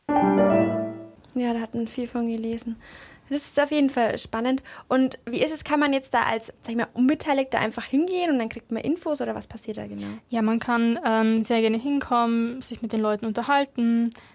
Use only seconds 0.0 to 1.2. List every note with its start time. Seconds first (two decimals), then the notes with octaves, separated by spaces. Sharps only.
0.09 D4
0.16 G5
0.22 G3
0.37 A#3 D5
0.50 A2 E5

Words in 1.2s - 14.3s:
Ja, da hat man viel von gelesen. Das ist auf jeden Fall spannend. Und wie ist es, kann man jetzt da als, sag ich mal, Unbeteiligter einfach hingehen und dann kriegt man Infos oder was passiert da genau? Ja, man kann ähm, sehr gerne hinkommen, sich mit den Leuten unterhalten,